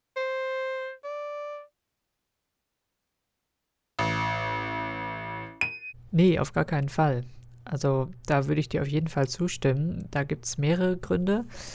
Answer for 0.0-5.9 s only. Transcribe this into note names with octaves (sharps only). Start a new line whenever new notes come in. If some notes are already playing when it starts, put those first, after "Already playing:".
C5
D5
A1
D#7